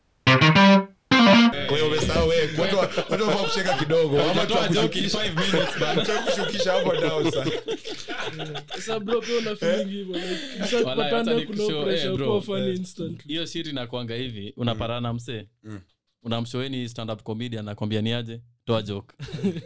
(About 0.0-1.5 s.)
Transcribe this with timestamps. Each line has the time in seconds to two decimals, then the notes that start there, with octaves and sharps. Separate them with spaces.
0.27 C3
0.42 D#3
0.56 G3
1.12 C4
1.19 A#3
1.26 G3
1.34 A#3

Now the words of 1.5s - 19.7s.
wewe umesahau wewe watu watu wafaa kucheka kidogo. Ama tu joke minutes, bana. kushukisha hapo down sana pressure eh, eh. hiyo shit nakwanga hivi unapatana na msee unamshoeni stand up comedian nakwambia ni aje toa joke.